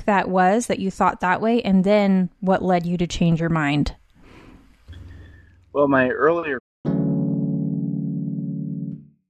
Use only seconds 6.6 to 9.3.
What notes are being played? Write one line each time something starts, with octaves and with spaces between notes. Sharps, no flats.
D3 E3 F#3 A3 C#4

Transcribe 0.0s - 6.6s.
that was that you thought that way? And then what led you to change your mind? Well, my earlier